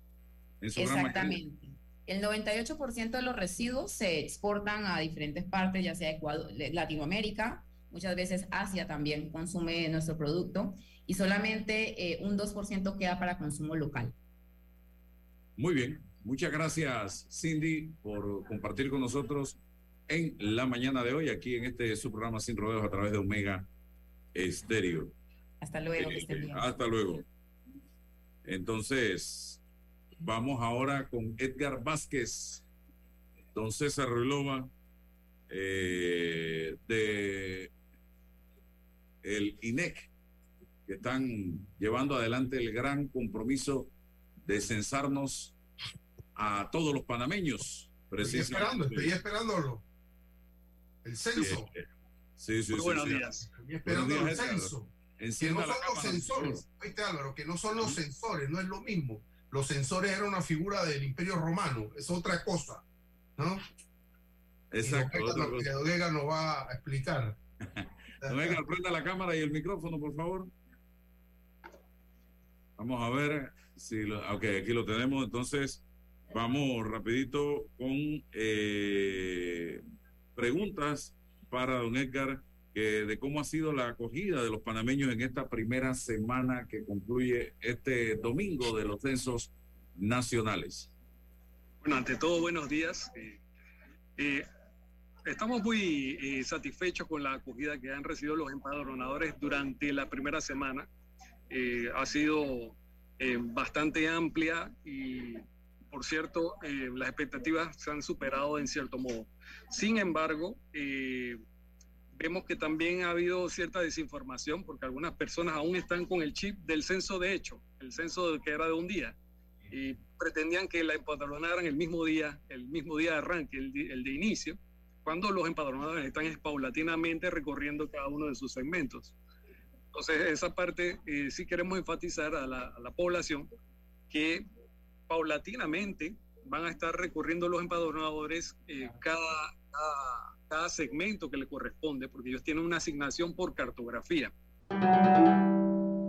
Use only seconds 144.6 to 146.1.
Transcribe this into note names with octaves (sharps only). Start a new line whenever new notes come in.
G3
F#3
G3
F#3
E3
G3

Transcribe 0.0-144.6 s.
Exactamente. El 98% de los residuos se exportan a diferentes partes, ya sea Ecuador, Latinoamérica, muchas veces Asia también consume nuestro producto y solamente eh, un 2% queda para consumo local. Muy bien, muchas gracias Cindy por compartir con nosotros en la mañana de hoy, aquí en este su programa Sin Rodeos a través de Omega Estéreo. Hasta luego. Eh, hasta luego. Entonces, vamos ahora con Edgar Vázquez, don César Ruilova, eh, de el INEC, que están llevando adelante el gran compromiso de censarnos a todos los panameños. Estoy esperando, estoy esperándolo. El censo. Sí, sí, Muy buenos días. Esperando el censo. Que no son los sensores. Oíste, Álvaro, que no son los sensores, no es lo mismo. Los sensores eran una figura del Imperio Romano, es otra cosa, ¿no? Exacto. Y Odega nos va a explicar. Odega, prenda la cámara y el micrófono, por favor. Vamos a ver si lo, ok, aquí lo tenemos. Entonces, vamos rapidito con eh, preguntas para don Edgar de cómo ha sido la acogida de los panameños en esta primera semana que concluye este domingo de los censos nacionales. Bueno, ante todo, buenos días. Eh, eh, estamos muy eh, satisfechos con la acogida que han recibido los empadronadores durante la primera semana. ha sido bastante amplia y por cierto, eh, las expectativas se han superado en cierto modo. Sin embargo, eh, vemos que también ha habido cierta desinformación porque algunas personas aún están con el chip del censo de hecho, el censo que era de un día, y pretendían que la empadronaran el mismo día, el mismo día de arranque, el, de inicio, cuando los empadronadores están paulatinamente recorriendo cada uno de sus segmentos. Entonces, esa parte eh, sí queremos enfatizar a la, a la población que paulatinamente van a estar recorriendo los empadronadores eh, cada, cada, segmento que le corresponde, porque ellos tienen una asignación por cartografía.